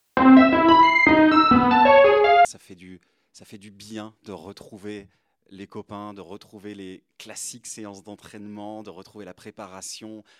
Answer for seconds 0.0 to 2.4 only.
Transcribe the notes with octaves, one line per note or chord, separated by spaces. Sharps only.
C4
E5
E4
B5
C7
D#4
E6
B3
A5
C#5
G#4
F5